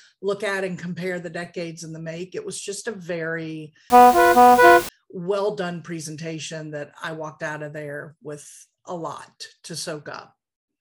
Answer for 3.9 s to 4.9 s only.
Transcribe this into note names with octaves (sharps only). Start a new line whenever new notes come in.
B3
F4 B4
B3
B4
F4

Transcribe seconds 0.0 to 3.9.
look at and compare the decades and the make it was just a very